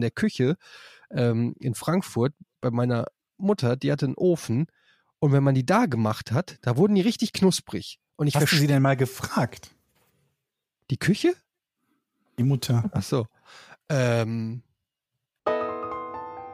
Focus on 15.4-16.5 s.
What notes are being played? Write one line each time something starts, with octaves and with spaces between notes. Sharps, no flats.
B3 E4 A4 D#5 D#6
D#6
C6
D#6
C6
A5
G5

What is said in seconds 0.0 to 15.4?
der Küche ähm, in Frankfurt bei meiner Mutter, die hatte einen Ofen und wenn man die da gemacht hat, da wurden die richtig knusprig. Und ich Hast du sie denn mal gefragt, die Küche? die Mutter? Ach so. Ähm,